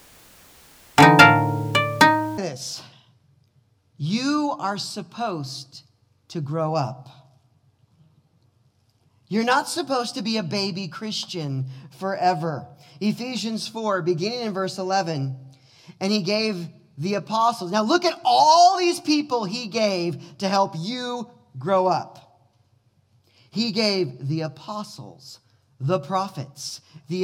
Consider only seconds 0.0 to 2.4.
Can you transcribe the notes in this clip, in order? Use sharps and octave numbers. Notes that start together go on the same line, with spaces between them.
D3 E3 D#4
A2 A#4 F5 A5
D5
D#4